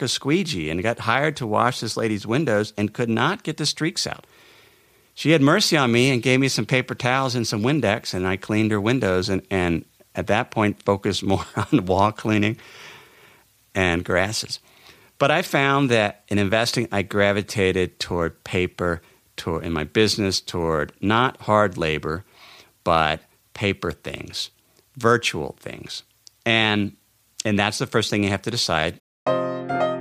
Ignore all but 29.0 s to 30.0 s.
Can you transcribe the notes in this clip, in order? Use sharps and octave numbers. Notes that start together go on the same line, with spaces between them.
C3 F3 C5 D#5
C3 F3 F5
D#5